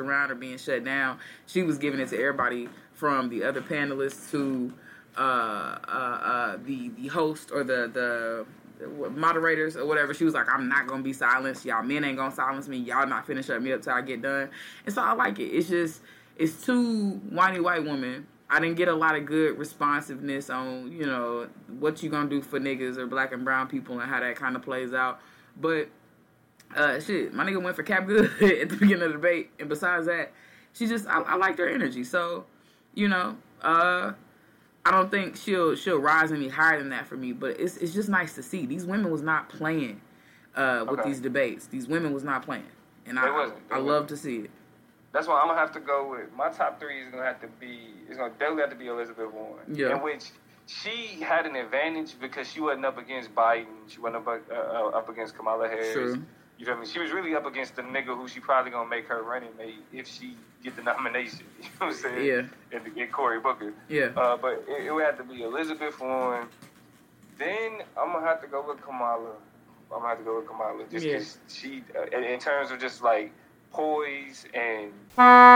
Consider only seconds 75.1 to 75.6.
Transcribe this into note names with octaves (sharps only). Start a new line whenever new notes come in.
B3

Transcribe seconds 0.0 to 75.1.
around or being shut down. She was giving it to everybody from the other panelists to uh, uh, uh, the the host or the the moderators or whatever. She was like, "I'm not gonna be silenced. Y'all men ain't gonna silence me. Y'all not finna shut me up till I get done." And so I like it. It's just it's two whiny white women. I didn't get a lot of good responsiveness on, you know, what you gonna do for niggas or black and brown people and how that kind of plays out. But uh shit, my nigga went for Cap Good at the beginning of the debate, and besides that, she just I, I liked her energy. So, you know, uh I don't think she'll she'll rise any higher than that for me. But it's it's just nice to see these women was not playing uh with Okay. these debates. These women was not playing, and They I. They I love to see it. That's why I'm gonna have to go with my top three is gonna have to be it's gonna definitely have to be Elizabeth Warren. Yeah. In which she had an advantage because she wasn't up against Biden. She wasn't up uh, uh, up against Kamala Harris. True. You feel me? She was really up against the nigga who she probably gonna make her running mate if she get the nomination. You know what I'm saying? Yeah. And to get Cory Booker. Yeah. Uh, but it, it would have to be Elizabeth Warren. Then I'm gonna have to go with Kamala. I'm gonna have to go with Kamala just Yeah. she, uh, in terms of just like poise and